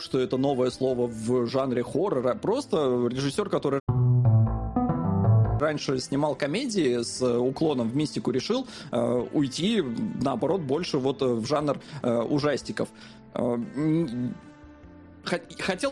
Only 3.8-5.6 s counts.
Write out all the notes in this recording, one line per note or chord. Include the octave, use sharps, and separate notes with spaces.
B2
A2
A1
B3
E3
G2
A2
A1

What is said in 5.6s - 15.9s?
раньше снимал комедии с уклоном в мистику, решил э, уйти, наоборот, больше вот в жанр э, ужастиков. Э, хотел